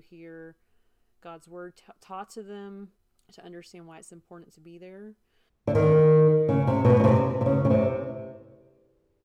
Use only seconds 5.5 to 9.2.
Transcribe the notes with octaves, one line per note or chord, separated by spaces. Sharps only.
D3
D#3
C#3
C3
B2
C#3
C3
C3
C#3
C#3
C3